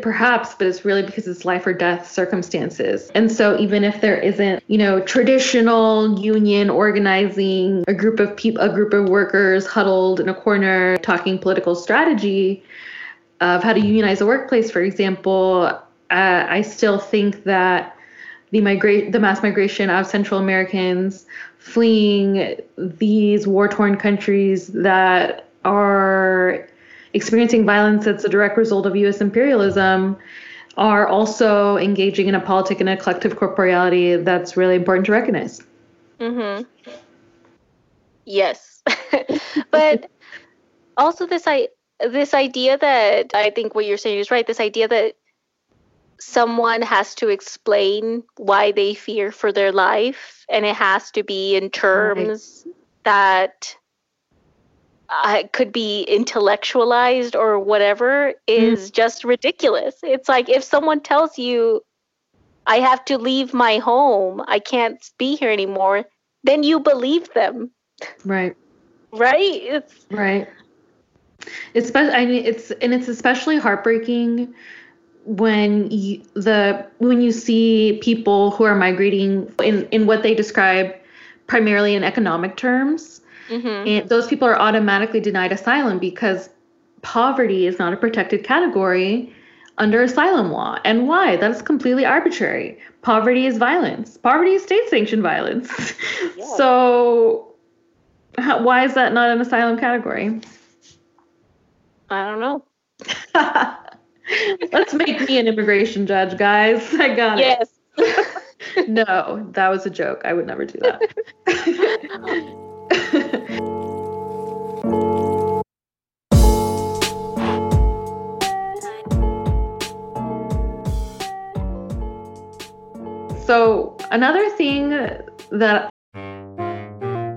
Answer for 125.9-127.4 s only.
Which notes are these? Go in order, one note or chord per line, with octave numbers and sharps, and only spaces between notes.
G2
G#2 F4
A#2 G4
F4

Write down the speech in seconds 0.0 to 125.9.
perhaps but it's really because it's life or death circumstances. And so even if there isn't you know traditional union organizing a group of people a group of workers huddled in a corner talking political strategy of how to unionize the workplace for example uh, i still think that the the mass migration of central americans fleeing these war-torn countries that are experiencing violence that's a direct result of US imperialism are also engaging in a politic and a collective corporeality that's really important to recognize. Mm-hmm. Yes, but also this I this idea that I think what you're saying is right. This idea that someone has to explain why they fear for their life, and it has to be in terms that uh, could be intellectualized or whatever is mm. just ridiculous. It's like if someone tells you, I have to leave my home, I can't be here anymore, then you believe them. Right. Right? It's right. It's I mean it's and it's especially heartbreaking when you, the when you see people who are migrating in in what they describe primarily in economic terms. Mm-hmm. and those people are automatically denied asylum because poverty is not a protected category under asylum law. And why? That's completely arbitrary. Poverty is violence. Poverty is state sanctioned violence. Yeah. so how, why is that not an asylum category i don't know Let's make me an immigration judge, guys. I got yes. it. Yes. no, that was a joke. I would never do that. so, another thing that